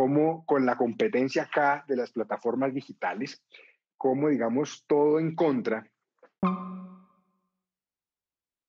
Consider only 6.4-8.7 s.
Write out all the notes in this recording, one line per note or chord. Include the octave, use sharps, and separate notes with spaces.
F#3 C6 D6